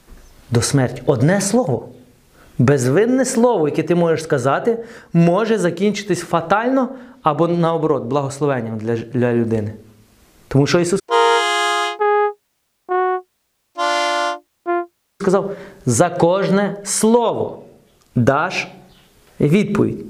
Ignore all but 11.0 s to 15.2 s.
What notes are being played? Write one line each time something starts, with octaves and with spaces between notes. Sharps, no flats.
F4 G#4 A#4
G#4
F#4
D4 F4
F4